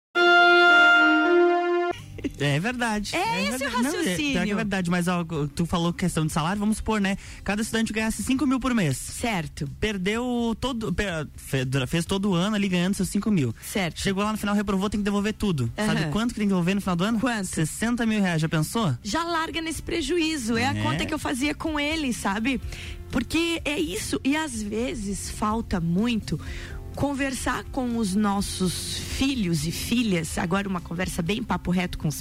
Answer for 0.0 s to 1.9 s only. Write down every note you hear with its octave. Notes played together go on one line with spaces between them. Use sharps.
F4 F5
D#4
F4